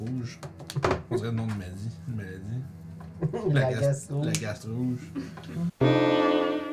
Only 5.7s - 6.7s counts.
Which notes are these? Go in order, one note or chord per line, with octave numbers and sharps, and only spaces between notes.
F2 C3 D4 D#4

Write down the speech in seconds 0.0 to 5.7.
rouge. On dirait le nom de maladie. Une maladie. La gaste- gaste rouge. La rouge.